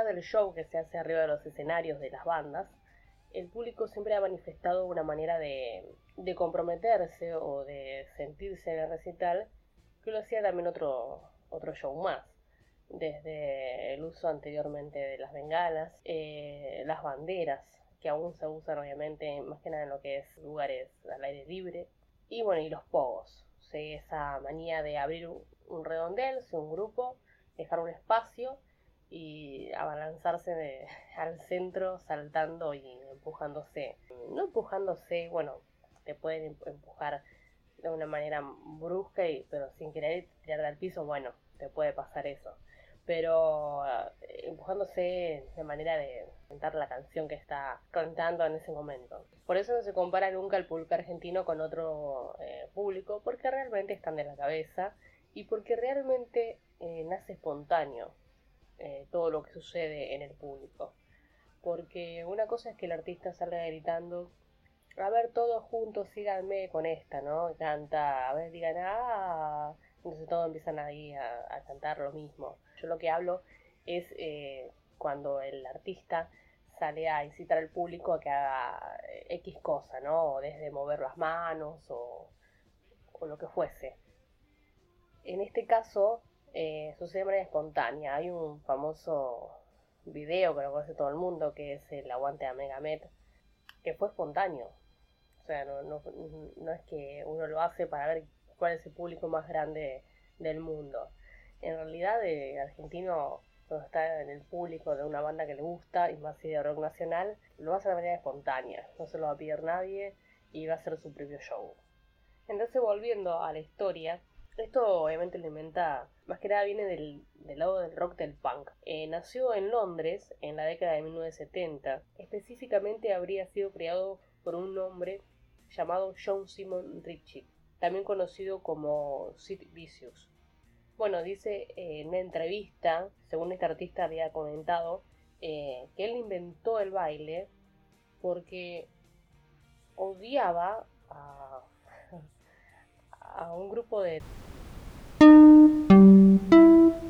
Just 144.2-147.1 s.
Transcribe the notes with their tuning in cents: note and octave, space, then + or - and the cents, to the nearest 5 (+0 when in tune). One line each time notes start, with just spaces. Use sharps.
D#4 -35
G3 -20
E4 +5